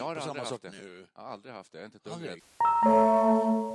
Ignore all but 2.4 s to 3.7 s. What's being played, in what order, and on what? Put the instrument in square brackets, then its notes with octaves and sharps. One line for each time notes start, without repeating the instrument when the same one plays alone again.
[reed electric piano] A#5 E6
[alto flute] A3 [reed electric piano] C#5 A#5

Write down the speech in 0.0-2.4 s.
har aldrig samma haft det. nu. Jag har aldrig haft det. Jag är inte ett dugg rädd